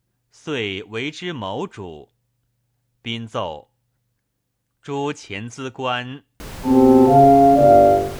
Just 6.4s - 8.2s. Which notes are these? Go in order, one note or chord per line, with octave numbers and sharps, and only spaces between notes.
B2 C4 G4 A5
C#3 F5
G1 D5 F5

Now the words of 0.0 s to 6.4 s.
遂为之谋主。宾奏：诸前资官